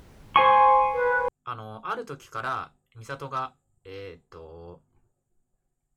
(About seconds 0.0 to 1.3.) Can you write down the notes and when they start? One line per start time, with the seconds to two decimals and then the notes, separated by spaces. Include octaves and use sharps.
0.36 C5 G#5 C#6
0.94 B4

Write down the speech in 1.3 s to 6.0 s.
あの、ある時から、ミサトが、えっ、ー、と、